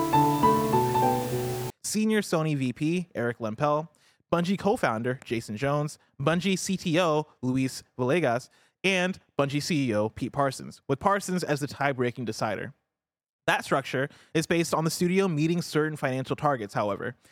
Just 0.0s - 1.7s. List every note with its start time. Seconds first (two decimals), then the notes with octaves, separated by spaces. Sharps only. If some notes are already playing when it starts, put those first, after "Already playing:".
Already playing: D3 E4 B5
0.13 D3 A5
0.43 A3 B5
0.73 B2 A5
0.94 A5
1.02 B3 G5
1.32 B2